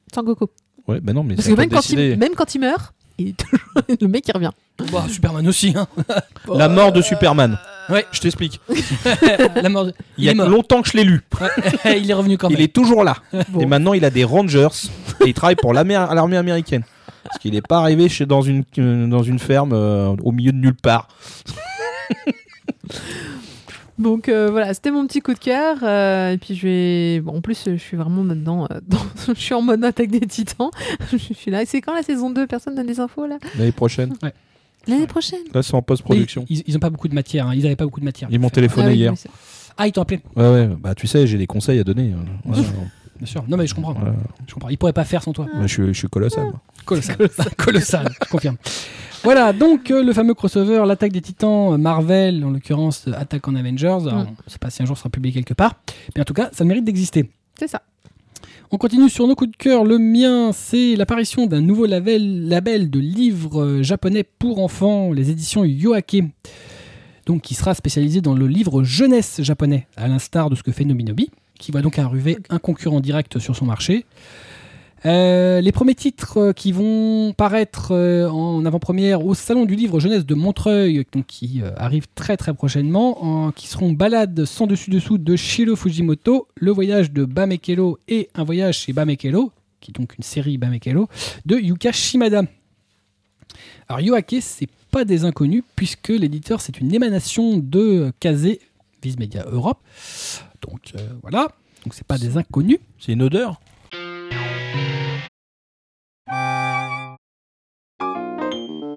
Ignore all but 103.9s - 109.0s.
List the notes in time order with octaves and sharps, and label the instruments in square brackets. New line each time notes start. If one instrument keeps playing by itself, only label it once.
[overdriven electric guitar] F3
[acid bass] B2 [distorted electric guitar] C#4 E4
[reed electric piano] C#3 [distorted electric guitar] E3 C4 [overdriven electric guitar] A#4 B4
[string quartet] C3 G#5 D6 [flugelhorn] G5
[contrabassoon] F#2 [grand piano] G#5 D6
[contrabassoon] B1 [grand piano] F4
[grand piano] D#4 C5
[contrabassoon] A#2 [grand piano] G7
[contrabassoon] D#2
D3